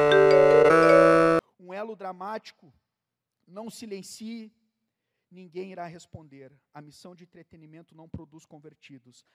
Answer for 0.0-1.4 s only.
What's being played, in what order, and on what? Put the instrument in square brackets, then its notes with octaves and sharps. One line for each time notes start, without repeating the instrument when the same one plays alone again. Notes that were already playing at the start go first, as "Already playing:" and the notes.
Already playing: [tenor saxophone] D3
[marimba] G4
C#5
A#4
[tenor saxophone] D3
E3
[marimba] D5
C#5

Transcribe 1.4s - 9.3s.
um elo dramático, não silencie ninguém irá responder. A missão de entretenimento não produz convertidos.